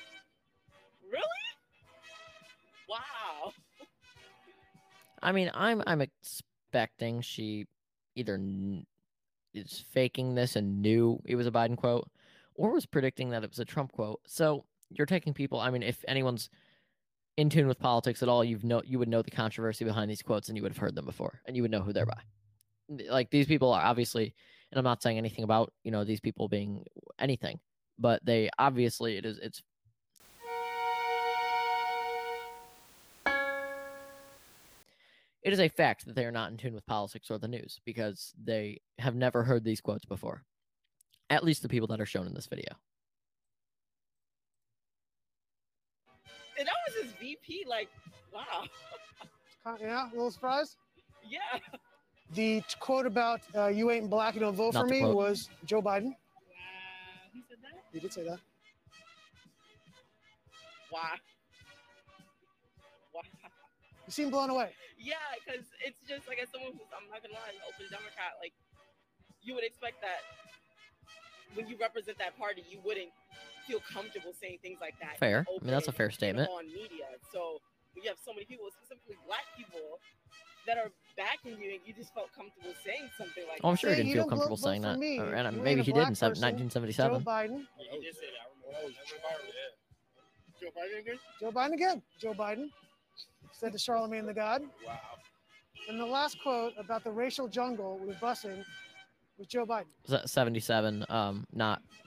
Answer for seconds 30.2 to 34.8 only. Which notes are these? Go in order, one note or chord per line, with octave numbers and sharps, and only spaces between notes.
A#4 F#5
C#4 G#6 C#7